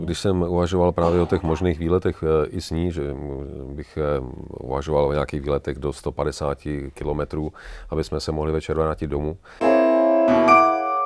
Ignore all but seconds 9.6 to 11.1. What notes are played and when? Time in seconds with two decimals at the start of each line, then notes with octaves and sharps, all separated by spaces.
9.61 A#3 C4 E4 G#4 C#5
10.28 D#2 B2
10.48 F#5 D6 D7